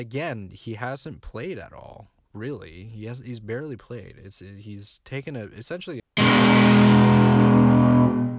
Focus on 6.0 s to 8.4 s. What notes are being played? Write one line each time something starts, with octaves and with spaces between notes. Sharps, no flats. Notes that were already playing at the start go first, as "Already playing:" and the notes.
B2 G#3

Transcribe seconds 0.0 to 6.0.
again, he hasn't played at all. Really, he has. He's barely played. It's he's taken a essentially